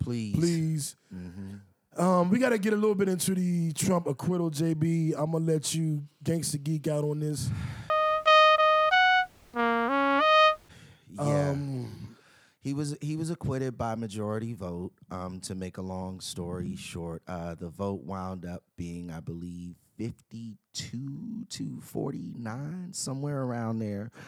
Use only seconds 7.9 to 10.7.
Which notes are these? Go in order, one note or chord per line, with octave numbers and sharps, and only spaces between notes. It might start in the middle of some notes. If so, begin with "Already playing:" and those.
Already playing: D#5
D#5
D#5
F#5
A#3
C#4
D#5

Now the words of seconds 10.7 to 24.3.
yeah. Um, He was he was acquitted by majority vote. Um, to make a long story short, uh, the vote wound up being, I believe, fifty two to forty nine, somewhere around there.